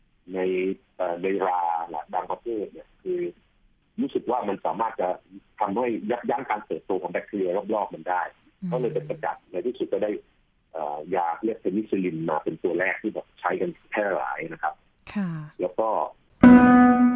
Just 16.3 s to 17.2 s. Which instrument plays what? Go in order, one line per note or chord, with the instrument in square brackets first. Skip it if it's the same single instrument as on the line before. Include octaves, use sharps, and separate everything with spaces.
[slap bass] B3